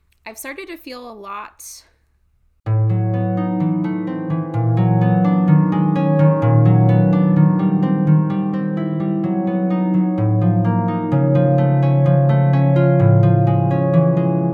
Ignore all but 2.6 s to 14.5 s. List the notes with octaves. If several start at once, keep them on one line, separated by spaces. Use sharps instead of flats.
A2
F#3
B3
D#4
E3
A3
C4
E3
A#2
F#3
B3
D4
D#3
G#3
C#4
D#3
A#2
F#3
B3
D4
D#3
G3
C4
D#3
G3
C4
E4
G3
F#3
B3
D#4
F#3
A2
F3
A#3
D#4
C#3
F3
A3
C#4
F3
A3
C#4
F4
A2
F3
G#3
C#4
E3
G#3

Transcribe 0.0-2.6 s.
I've started to feel a lot